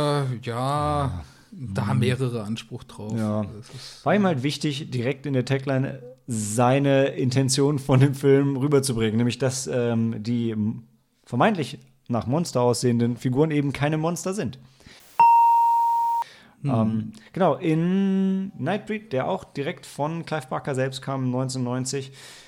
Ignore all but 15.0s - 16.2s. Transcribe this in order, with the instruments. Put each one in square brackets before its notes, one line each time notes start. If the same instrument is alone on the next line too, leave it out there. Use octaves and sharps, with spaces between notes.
[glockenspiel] A#5